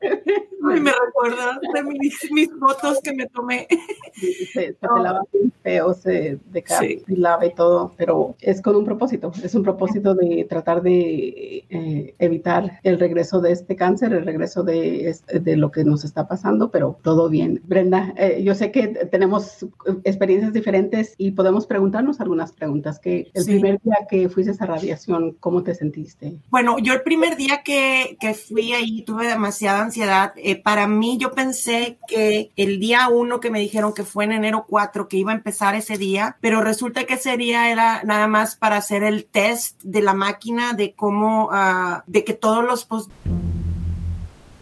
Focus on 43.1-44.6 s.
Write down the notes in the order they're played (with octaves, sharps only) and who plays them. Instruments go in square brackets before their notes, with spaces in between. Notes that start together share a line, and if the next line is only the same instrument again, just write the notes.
[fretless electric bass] F1 E2 F3